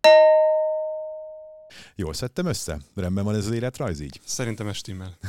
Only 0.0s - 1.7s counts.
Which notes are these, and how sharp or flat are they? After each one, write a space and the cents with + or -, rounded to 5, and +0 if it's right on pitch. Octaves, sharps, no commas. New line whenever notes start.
D#5 +0 A#5 -45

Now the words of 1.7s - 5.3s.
Jól szedtem össze? Rendben van ez az életrajz így? Szerintem estimmel.